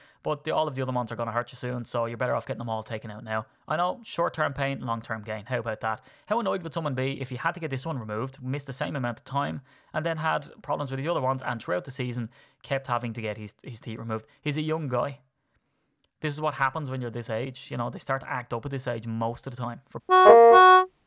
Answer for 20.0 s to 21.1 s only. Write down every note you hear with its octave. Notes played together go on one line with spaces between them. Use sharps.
F#4
G#3
A#3
F#4